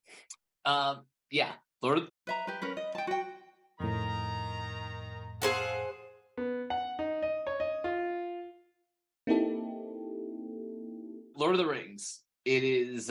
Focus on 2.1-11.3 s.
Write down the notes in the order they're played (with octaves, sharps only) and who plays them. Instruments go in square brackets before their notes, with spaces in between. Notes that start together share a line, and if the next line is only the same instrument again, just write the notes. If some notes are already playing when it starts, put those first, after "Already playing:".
[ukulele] B4 E5 A#5
G4 B4
C#4 A#4 B4
D#5
G5 A5
F#4 G5
[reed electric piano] F2 A2 [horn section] D#3 A#5
[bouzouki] G#4 C5 F#5 [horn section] A4 F5
[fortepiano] B3
F#5
D#4
D#5
C#5
D#5
F4
[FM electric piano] A#3 C4 D#4 E4 G4 A4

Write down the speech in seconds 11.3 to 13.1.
Lord of the Rings. It is